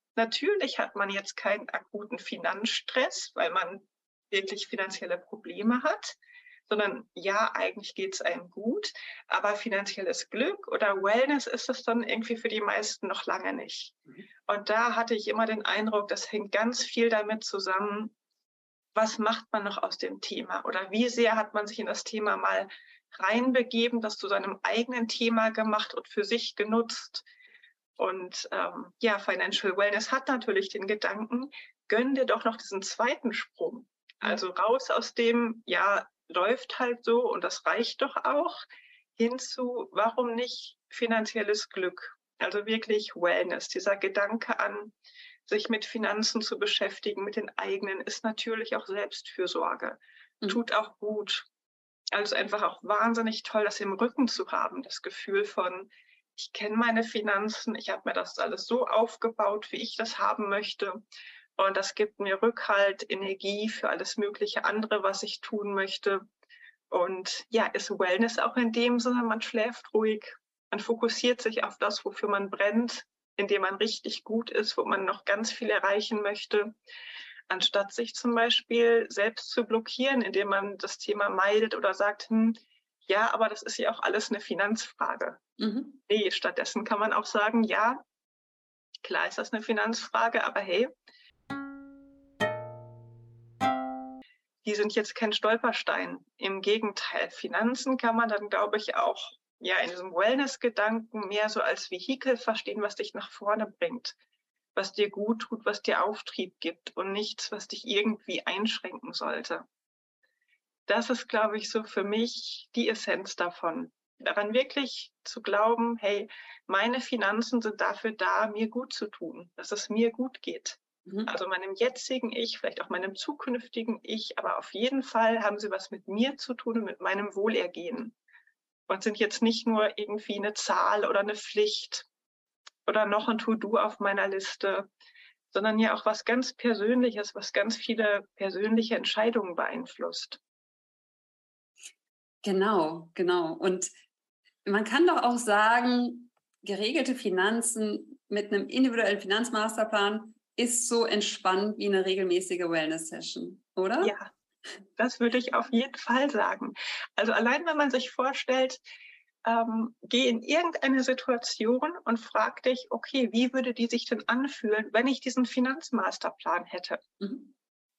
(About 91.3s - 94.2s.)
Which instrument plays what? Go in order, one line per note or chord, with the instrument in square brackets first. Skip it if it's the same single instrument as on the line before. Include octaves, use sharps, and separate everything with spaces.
[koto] C#4
A#2 A4 D#5
C4 G4 E5 F5